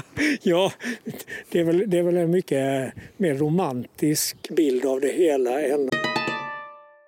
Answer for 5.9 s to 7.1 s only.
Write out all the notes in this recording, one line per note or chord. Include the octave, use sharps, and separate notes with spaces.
D#5
B5
A5
D5